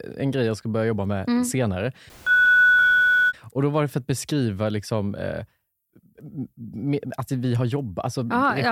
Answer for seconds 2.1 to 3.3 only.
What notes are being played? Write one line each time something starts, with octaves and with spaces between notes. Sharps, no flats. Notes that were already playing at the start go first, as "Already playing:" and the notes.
F#6
F#6
F6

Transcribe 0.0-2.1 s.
en grej jag ska börja jobba med Mm. senare.